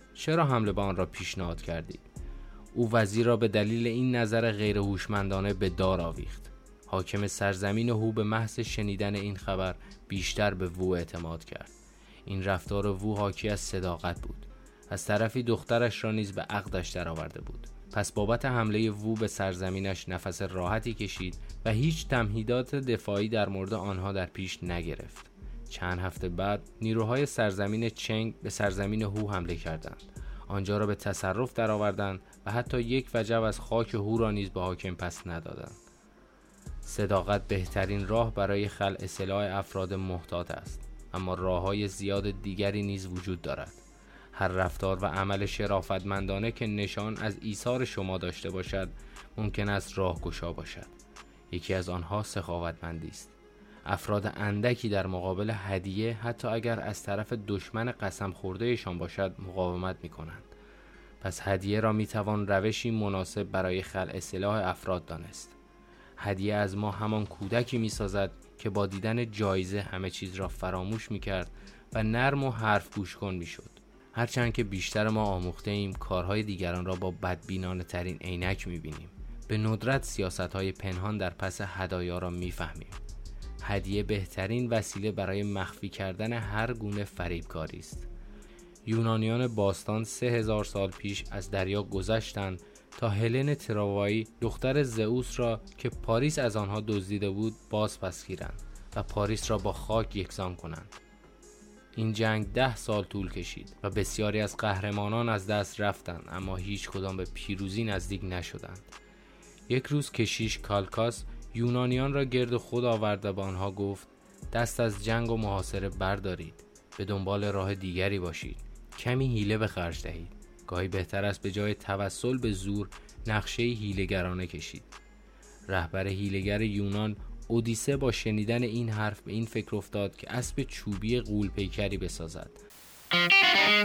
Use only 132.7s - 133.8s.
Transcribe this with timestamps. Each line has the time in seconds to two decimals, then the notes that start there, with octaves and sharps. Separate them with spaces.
133.13 F3
133.32 G4
133.43 F4 F#4
133.55 G3 D#4
133.67 G#3